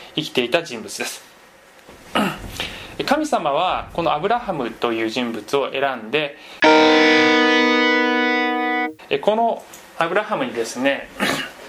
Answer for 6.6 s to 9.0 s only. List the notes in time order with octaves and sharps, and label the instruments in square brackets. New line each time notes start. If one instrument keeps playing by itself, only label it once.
[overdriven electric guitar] B3 G5 [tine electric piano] D#4 A#4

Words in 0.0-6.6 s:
生きていた人物です。神様はこのアブラハムという人物を選んで